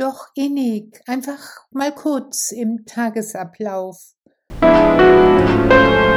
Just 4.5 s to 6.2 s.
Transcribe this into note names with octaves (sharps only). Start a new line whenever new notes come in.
F3 G#3 B3 D4 E4
F3 G#3 B3 D4 F#4
G#2 F3 A3 C#4
G#2 F3 A3 C#4 C5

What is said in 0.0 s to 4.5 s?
doch innig einfach mal kurz im Tagesablauf